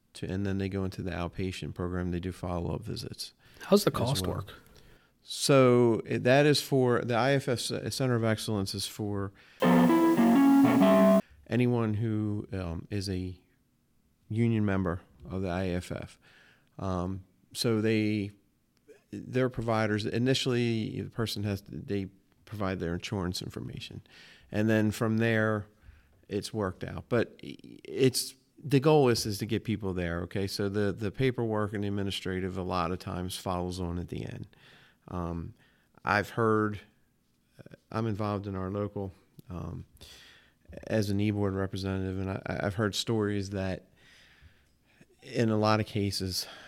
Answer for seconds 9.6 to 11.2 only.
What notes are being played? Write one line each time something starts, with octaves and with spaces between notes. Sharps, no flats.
F3 B3 A4 C5
E4
F#3 A#3
C#4
B2 A3 C#4
G3 E5